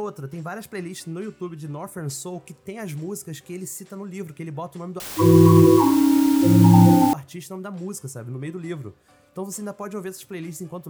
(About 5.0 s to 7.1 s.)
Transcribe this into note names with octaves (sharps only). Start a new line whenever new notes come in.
G#2 E3 E4 F#4
E4 F#4
C#4 D#4
A2 F3
C4 D4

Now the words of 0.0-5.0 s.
outra, tem várias playlists no YouTube de Northern Soul que tem as músicas que ele cita no livro, que ele bota o nome do